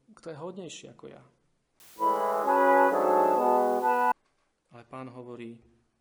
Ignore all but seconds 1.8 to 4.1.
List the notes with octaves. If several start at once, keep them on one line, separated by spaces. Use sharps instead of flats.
A2 E3 G#3 B5
G#5
F#3 C#4 G#4 B4 A5
B5
A5
G#5
G#2 F#3 A3 D4 G#4 A5
B2 G#3 B3
B3 B4 A5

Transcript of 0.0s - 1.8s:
kto je hodnejší ako ja.